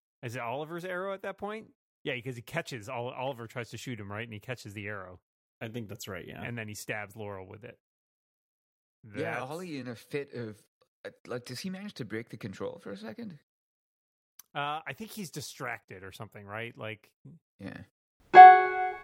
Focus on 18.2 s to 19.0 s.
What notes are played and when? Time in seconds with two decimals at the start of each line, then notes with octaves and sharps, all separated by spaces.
18.34 F#4 G#4 F#5